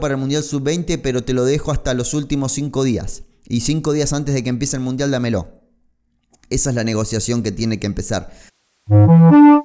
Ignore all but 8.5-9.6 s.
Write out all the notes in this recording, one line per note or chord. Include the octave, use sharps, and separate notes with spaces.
G#2
E3
D4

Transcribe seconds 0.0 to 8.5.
para el Mundial Sub-20, pero te lo dejo hasta los últimos 5 días. Y 5 días antes de que empiece el Mundial, dámelo. Esa es la negociación que tiene que empezar.